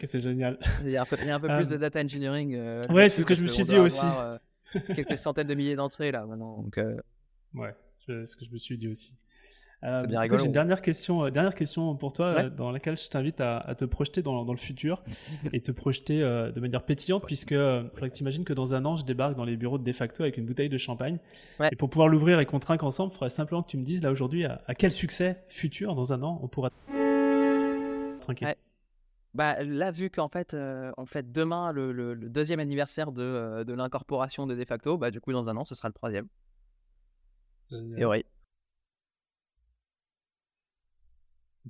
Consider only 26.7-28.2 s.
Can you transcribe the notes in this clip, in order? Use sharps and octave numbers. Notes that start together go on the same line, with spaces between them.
C#4 A4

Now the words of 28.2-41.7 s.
trinquer? Bah, là, vu qu'en fait, on fait demain le, deuxième anniversaire de, de l'incorporation de De facto, bah, du coup, dans un an, ce sera le troisième. Et oui. Et